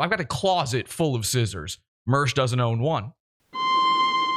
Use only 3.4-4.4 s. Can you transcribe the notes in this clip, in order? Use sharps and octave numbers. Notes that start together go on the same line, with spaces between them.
C6